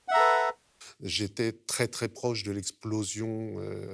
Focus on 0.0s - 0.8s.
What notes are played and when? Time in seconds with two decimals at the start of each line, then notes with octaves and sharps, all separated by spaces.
0.08 F#5
0.11 E5
0.14 A#5
0.17 A4
0.20 B4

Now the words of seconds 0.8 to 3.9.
J'étais très très proche de l'explosion